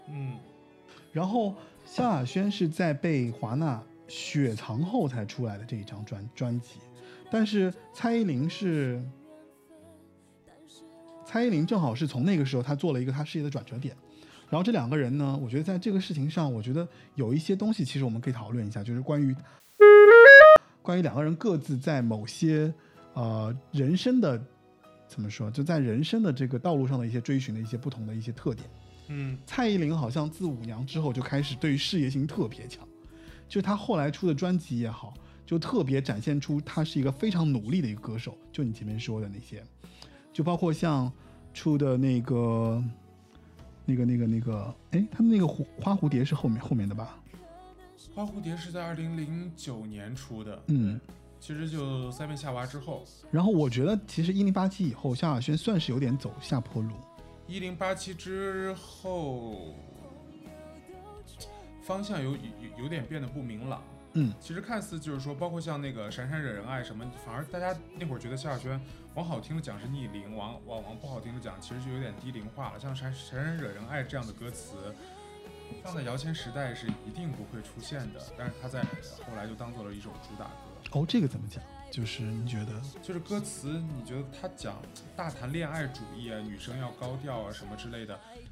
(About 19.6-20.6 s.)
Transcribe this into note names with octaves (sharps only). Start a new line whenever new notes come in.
G#4
G#4
A#4
C#5
D#5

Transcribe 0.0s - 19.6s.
嗯，然后萧亚轩是在被华纳雪藏后才出来的这一张专专辑，但是蔡依林是蔡依林正好是从那个时候她做了一个她事业的转折点。然后这两个人呢，我觉得在这个事情上，我觉得有一些东西其实我们可以讨论一下，就是关于